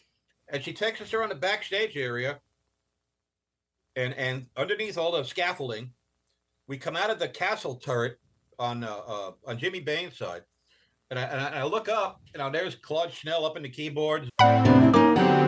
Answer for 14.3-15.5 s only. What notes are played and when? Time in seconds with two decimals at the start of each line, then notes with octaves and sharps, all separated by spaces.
14.39 A2 C4 D5 F#5 B5
14.65 E2 C3 B3 D4
14.81 E4
14.94 A#3 C#4 D#4 D6
15.16 D3 F#3 B3 C4 G4 F#5